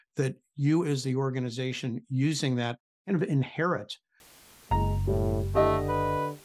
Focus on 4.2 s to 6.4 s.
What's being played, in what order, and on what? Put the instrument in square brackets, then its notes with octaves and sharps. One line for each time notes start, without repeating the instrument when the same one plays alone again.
[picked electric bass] F#1 [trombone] G#3 [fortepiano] A#5
[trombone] A2 [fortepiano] G3
[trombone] D3 [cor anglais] A3 [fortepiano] G4 D#5
[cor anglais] B4